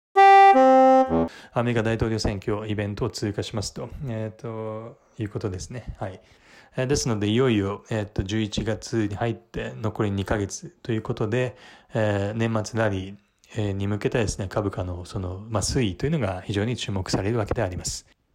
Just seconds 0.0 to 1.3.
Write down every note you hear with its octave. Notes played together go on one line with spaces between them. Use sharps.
G4
C4
E2